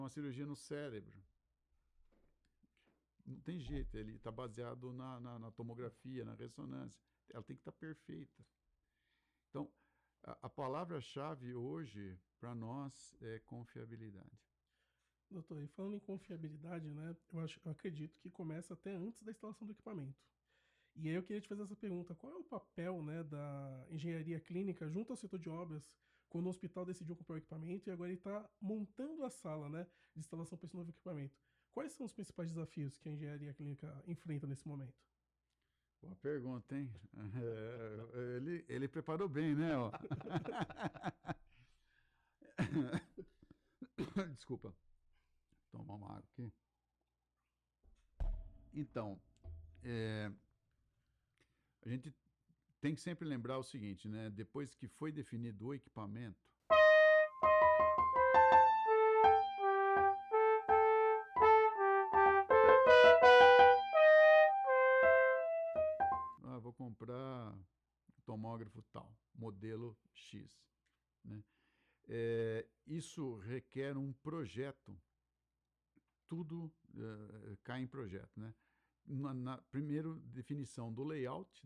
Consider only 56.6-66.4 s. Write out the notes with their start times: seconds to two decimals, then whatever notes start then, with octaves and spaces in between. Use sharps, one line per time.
56.71 D#5 C6
57.43 D#5 C6
57.62 B5
57.80 C6
57.98 C6
58.15 C5 B5
58.34 A5
58.52 A5
58.88 A4
59.24 G5
59.61 G4
59.97 G5
60.33 A4
60.69 A4 G5
61.36 B5
61.41 A4 A5
61.78 G4
62.13 G4 A5
62.26 G5
62.50 A4 C5
62.64 B4
62.68 C5
62.86 B4 D#5
63.04 E5
63.23 B4 F#5
63.41 G5
63.59 G5
63.95 D#5
64.67 C5
65.03 E5
65.76 D#5
66.00 G5
66.12 C6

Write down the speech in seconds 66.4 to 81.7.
ah, vou comprar tomógrafo tal, modelo X, né? É, isso requer um projeto. Tudo uh, cai em projeto, né? Na, na primeiro definição do layout